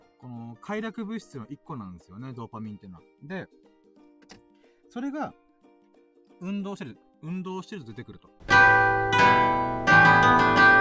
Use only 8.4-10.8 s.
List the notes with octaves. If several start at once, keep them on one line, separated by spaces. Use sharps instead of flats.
A2 A3 G4 B4
B4
B2 G3 E4 A4
A2 E3 A3 D4 G4
B3 E4
B3
A3 D4
A2 A3 D4 G4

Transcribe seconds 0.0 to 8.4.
この、快楽物質の一個なんですよね、ドーパミンっていうのは。で、それが、運動してる、運動してると出てくると。